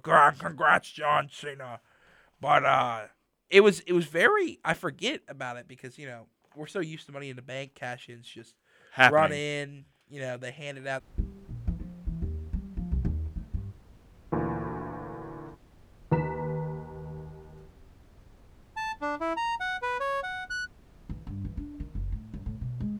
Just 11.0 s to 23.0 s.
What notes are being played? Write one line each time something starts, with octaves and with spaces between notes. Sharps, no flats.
G3
A#1
E3
F3
E3
D#2
G3
F3
C2
D#2
A3
G2
D2 A#2 E3
D#2 B4 A#5 B6 E7
A5
D4
E4
A#5
F#5
B4
C#5
F#5
F#6
E3
G2
E3
D4
D#3
F#1
A2
F#2
A2
B2
G#3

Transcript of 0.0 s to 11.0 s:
Gra- Congrats, John Cena. But uh it was it was very I forget about it because, you know, we're so used to money in the bank cash ins just Happening. run in, you know, they hand it out.